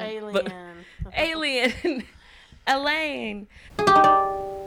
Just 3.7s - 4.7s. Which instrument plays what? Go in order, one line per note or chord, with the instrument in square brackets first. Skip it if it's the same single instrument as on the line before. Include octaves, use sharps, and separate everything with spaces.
[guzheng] G#4
G4
D#4
D5